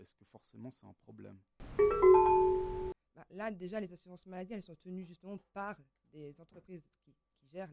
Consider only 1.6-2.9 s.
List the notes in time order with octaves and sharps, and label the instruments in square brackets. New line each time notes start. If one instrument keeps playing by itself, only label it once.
[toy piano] G#4
A#4
F#4
A5
A5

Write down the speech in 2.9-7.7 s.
Bah, Là, déjà, les assurances maladie, elles sont tenues justement par des entreprises qui, gèrent